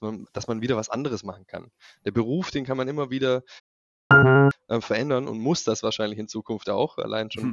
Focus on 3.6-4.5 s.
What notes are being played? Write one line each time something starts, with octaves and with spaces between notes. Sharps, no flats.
C#3 F6
C3
C#3